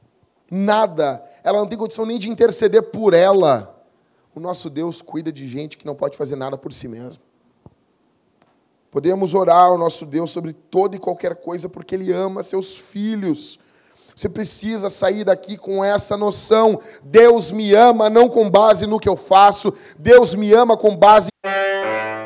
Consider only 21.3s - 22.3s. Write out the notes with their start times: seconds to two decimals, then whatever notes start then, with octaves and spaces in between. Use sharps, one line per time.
21.44 G3
21.83 A2